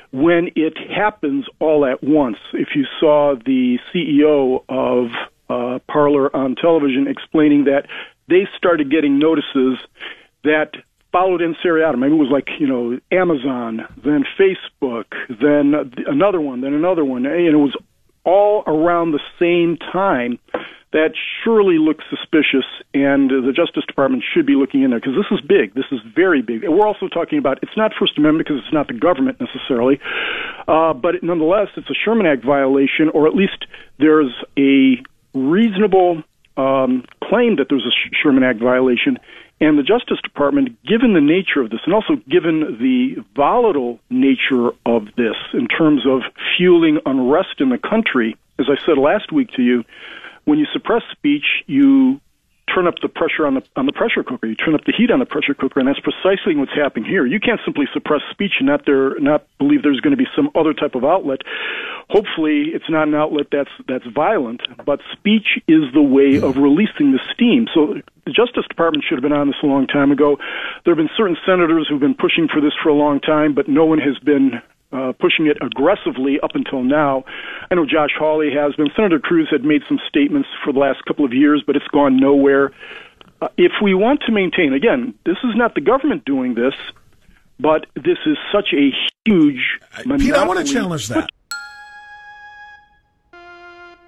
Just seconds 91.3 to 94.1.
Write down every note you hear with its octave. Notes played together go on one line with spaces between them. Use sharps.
G#5 F6
F4